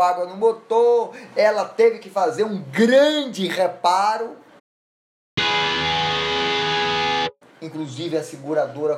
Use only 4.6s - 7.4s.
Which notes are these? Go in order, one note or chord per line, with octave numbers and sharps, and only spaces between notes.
G#4 B4